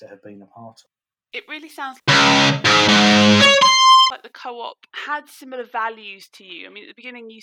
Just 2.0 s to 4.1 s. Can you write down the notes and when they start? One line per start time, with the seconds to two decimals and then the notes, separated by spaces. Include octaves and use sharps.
2.08 C#2
2.65 G#2
2.89 G#2
3.42 C#5
3.62 C6